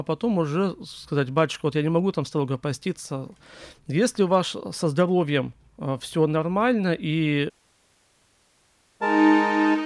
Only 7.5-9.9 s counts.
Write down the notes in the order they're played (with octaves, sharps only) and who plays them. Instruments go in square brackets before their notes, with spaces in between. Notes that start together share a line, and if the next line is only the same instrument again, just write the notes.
[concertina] G#3 A#4 A5 [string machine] D#4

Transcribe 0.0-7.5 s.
а потом уже сказать, батюшка, вот я не могу там строго поститься. Если у вас со здоровьем все нормально, и